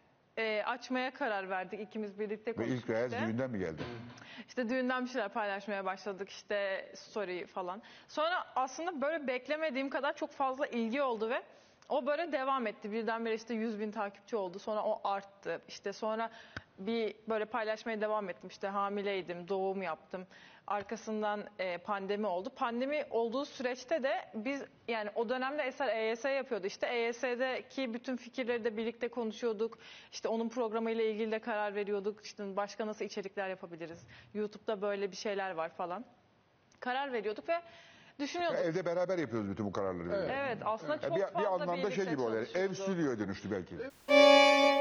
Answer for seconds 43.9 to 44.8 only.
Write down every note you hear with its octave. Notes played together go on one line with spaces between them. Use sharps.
C#4 D5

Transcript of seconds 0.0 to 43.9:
e, açmaya karar verdik. ikimiz birlikte Ve konuştuk. ilk beyaz işte. düğünden mi geldi? İşte düğünden bir şeyler paylaşmaya başladık işte story falan. Sonra aslında böyle beklemediğim kadar çok fazla ilgi oldu ve o böyle devam etti. Birdenbire işte 100 bin takipçi oldu. Sonra o arttı. İşte sonra bir böyle paylaşmaya devam ettim. İşte hamileydim, doğum yaptım. Arkasından e, pandemi oldu. Pandemi olduğu süreçte de biz yani o dönemde Eser EYS yapıyordu. İşte EYS'deki bütün fikirleri de birlikte konuşuyorduk. İşte onun programıyla ilgili de karar veriyorduk. İşte başka nasıl içerikler yapabiliriz? YouTube'da böyle bir şeyler var falan. Karar veriyorduk ve düşünüyorduk. Evde beraber yapıyoruz bütün bu kararları. Evet aslında Yani çok bir, fazla bir anlamda şey gibi oluyor. Ev stüdyoya dönüştü belki.